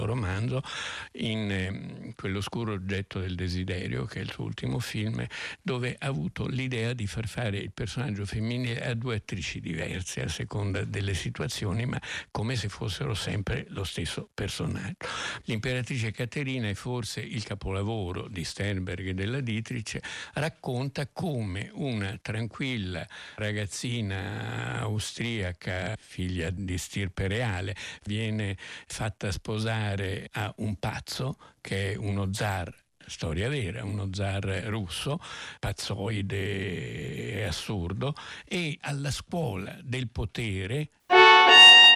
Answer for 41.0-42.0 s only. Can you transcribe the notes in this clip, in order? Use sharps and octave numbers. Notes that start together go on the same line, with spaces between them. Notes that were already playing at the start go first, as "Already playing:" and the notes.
F#4 A4
A#5